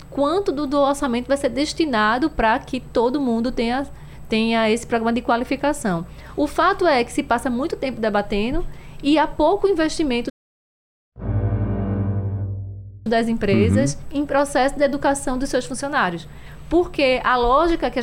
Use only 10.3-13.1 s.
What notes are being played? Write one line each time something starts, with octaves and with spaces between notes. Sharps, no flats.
A1 G2